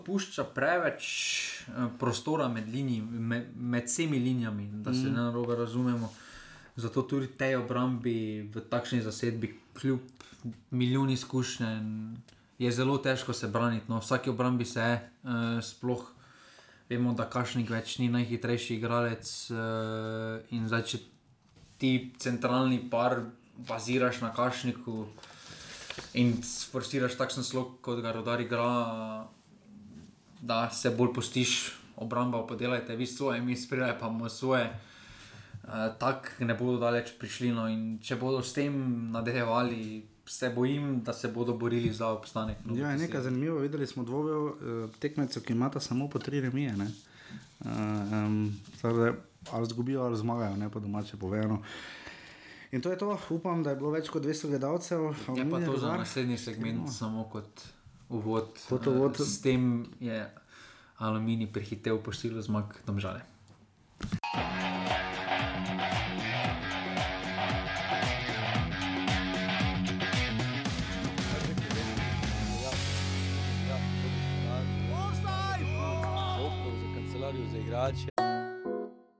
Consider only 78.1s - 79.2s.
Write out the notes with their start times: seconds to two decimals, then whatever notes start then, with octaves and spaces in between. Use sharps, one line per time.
78.18 A#2 F#4
78.65 G#3 B3 F4 B4